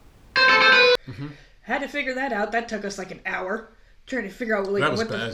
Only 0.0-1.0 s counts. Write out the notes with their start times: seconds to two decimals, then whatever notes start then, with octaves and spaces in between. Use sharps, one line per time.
0.37 C5
0.49 A4
0.62 C5
0.73 B4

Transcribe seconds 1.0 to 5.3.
Mm-hmm. Had to figure that out. That took us like an hour trying to figure out like That was what bad.